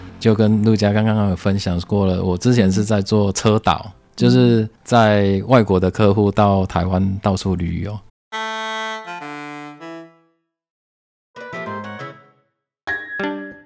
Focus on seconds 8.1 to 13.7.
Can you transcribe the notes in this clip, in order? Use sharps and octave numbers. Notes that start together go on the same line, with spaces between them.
A3
F3
D3
E3
A#3 B4 D5
F3 A#3 G4 A4 E5
G#2 C5
A#4 C#5 F#5
C#3 E3 C#4 E4
G#6 A#6
G3 D4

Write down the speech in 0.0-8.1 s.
就跟陆家刚刚有分享过了，我之前是在做车导，就是在外国的客户到台湾到处旅游。